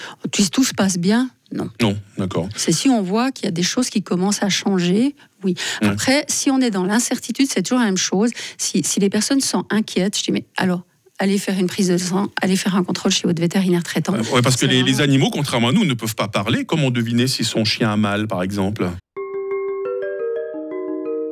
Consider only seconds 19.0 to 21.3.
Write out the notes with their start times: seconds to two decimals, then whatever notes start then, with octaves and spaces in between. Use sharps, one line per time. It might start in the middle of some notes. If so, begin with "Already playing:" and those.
19.17 G4
19.34 G4
19.51 G4
19.68 G4
19.85 B4
20.02 D5
20.19 A#4
20.36 D#5
20.54 D#4
20.71 F#4
20.88 D#4
21.05 A#4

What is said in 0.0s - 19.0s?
Si tout se passe bien, non. Non, d'accord. C'est si on voit qu'il y a des choses qui commencent à changer, oui. Ouais. Après, si on est dans l'incertitude, c'est toujours la même chose. Si, si les personnes sont inquiètes, je dis, mais alors, allez faire une prise de sang, allez faire un contrôle chez votre vétérinaire traitant. Ouais, parce que les, animaux, contrairement à nous, ne peuvent pas parler. Comment deviner si son chien a mal, par exemple?